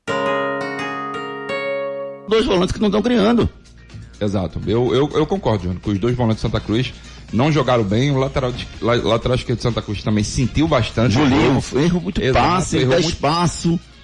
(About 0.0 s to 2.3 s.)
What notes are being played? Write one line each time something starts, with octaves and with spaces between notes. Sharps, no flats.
C#3 G#3 A#4
G#4
F#4
G#4
A#4
C#5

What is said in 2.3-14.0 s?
dois volantes que não estão criando. Exato. Eu, eu, eu concordo, Júnior, que os dois volantes do Santa Cruz não jogaram bem. O lateral, de, la- lateral esquerdo do Santa Cruz também sentiu bastante. Julinho, erro muito Exato, passe, errou dá muito- espaço.